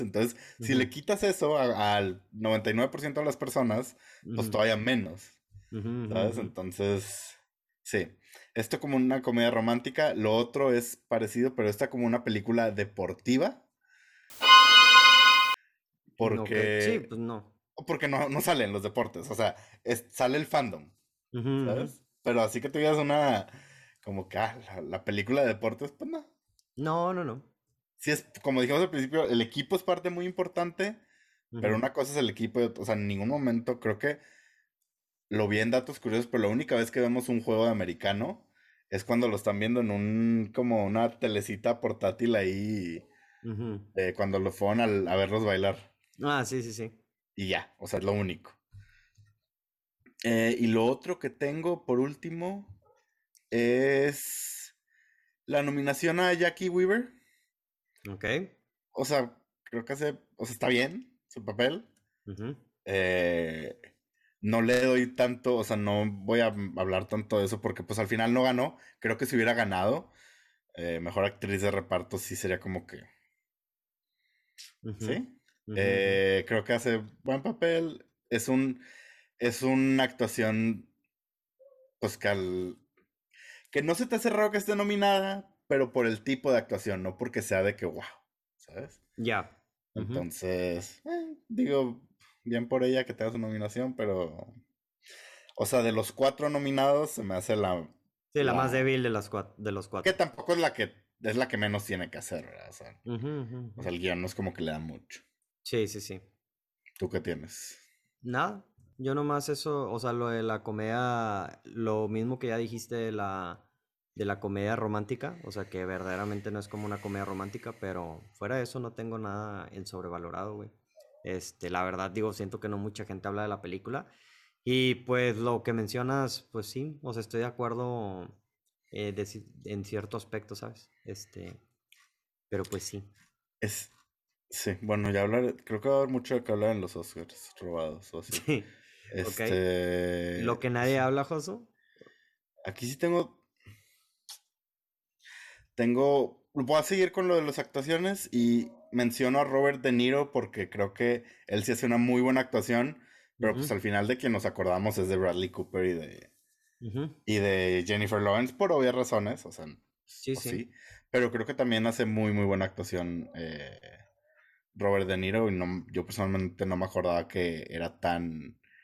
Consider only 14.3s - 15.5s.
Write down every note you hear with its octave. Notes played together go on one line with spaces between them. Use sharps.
C6 D#6 F#6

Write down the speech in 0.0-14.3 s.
Entonces, si le quitas eso al 99% de las personas, pues todavía menos. ¿Sabes? Entonces, sí. Esto como una comedia romántica, lo otro es parecido, pero esta como una película deportiva.